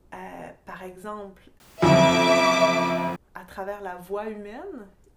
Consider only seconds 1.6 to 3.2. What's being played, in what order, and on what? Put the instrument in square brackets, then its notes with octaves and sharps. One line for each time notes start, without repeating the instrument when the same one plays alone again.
[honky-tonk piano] F#1 F2 [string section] E5 D6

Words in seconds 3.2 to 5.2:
à travers la voix humaine,